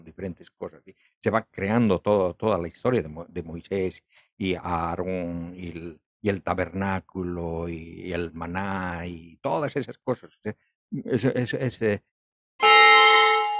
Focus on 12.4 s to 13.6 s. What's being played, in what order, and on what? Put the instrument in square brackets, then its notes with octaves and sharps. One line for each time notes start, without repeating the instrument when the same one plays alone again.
[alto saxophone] A4 [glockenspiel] G#5 F7 G7 [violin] C6 A#6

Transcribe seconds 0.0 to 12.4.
diferentes cosas. Se va creando todo, toda la historia de, de Moisés y Aarón y el, y el tabernáculo y, el maná y todas esas cosas. Es,